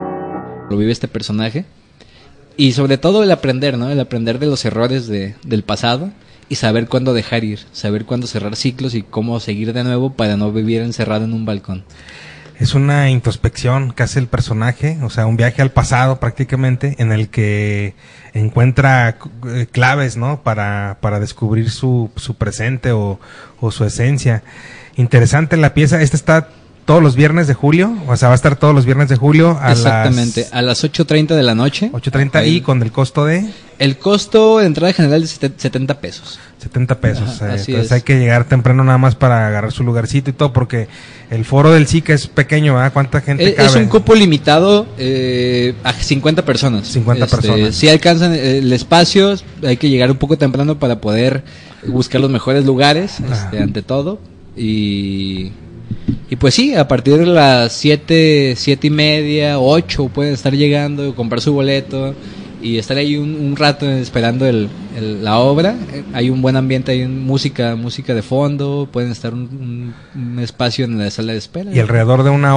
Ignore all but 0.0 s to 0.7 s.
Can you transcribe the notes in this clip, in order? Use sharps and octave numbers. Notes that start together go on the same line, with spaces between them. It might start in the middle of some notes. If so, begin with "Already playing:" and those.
Already playing: F2 D#3 F#3 C#4 F#4
B1